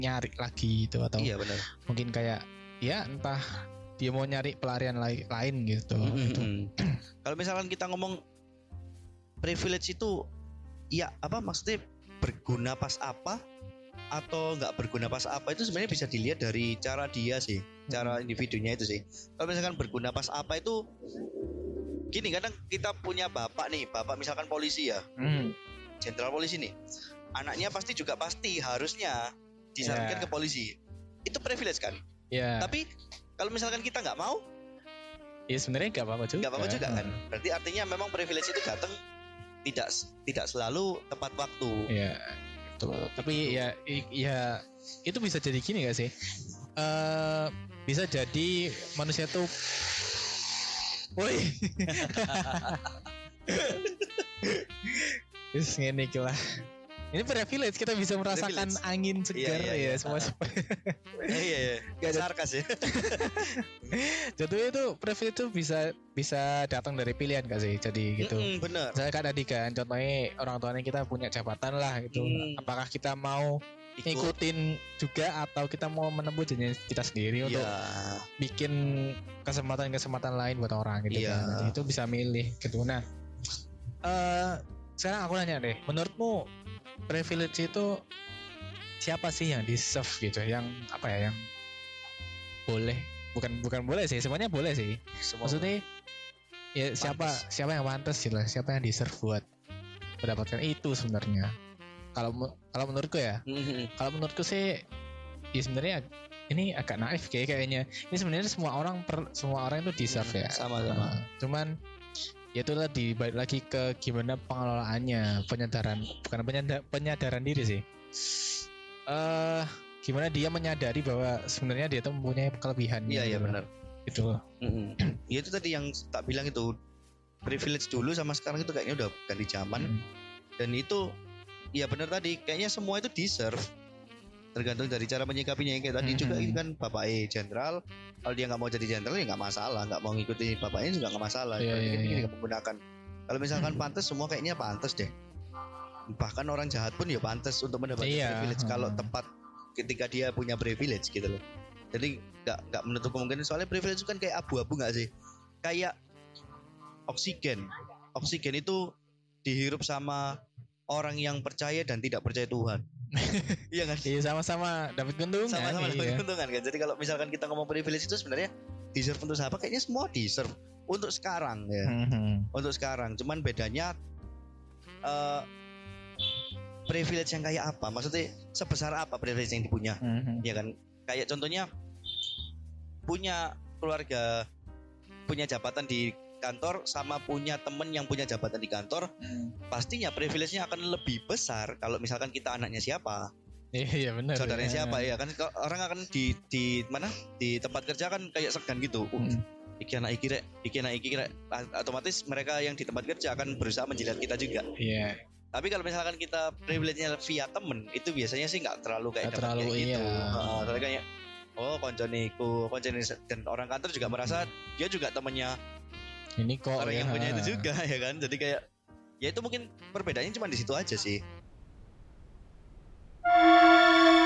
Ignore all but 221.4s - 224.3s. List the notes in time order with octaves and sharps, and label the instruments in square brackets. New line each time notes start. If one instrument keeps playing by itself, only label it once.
[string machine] E4 C#6 A6 [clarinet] F5